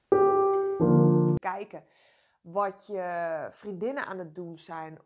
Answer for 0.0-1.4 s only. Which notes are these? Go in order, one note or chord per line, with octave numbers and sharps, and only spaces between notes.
G4
D3 F3 A#3 D4 F4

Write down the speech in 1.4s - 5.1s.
kijken wat je vriendinnen aan het doen zijn